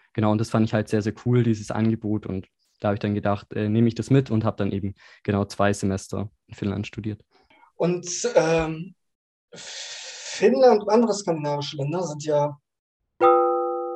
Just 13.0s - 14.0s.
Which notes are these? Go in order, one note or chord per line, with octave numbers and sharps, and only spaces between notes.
F4 B4 G5 D#6 E6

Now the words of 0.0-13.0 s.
Genau, und das fand ich halt sehr, sehr cool, dieses Angebot. Und da habe ich dann gedacht, äh, nehme ich das mit und habe dann eben genau zwei Semester in Finnland studiert. Und ähm, Finnland und andere skandinavische Länder sind ja